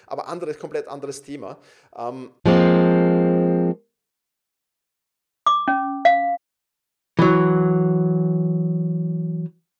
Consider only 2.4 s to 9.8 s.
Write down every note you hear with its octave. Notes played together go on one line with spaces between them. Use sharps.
F3 G#3 A#3 C4
D6
C#4
F5
E3 F#3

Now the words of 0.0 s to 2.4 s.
aber anderes, komplett anderes Thema. Ähm,